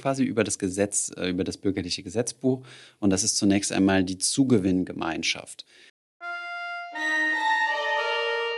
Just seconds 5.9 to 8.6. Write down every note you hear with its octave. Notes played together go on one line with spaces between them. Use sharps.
F5
D#4 A#5 B6
A5 A#6
A4 D5 D#5
A#4